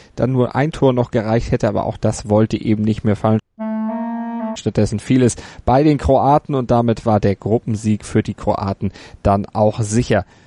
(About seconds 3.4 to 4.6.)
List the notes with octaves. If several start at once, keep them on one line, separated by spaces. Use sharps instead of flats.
A3
A#3
A3